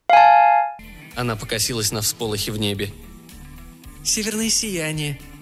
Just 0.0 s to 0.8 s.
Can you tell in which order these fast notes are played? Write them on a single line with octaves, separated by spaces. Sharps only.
F5 G#5 A5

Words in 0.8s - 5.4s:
Она покосилась на всполохи в небе. «Северное сияние»,—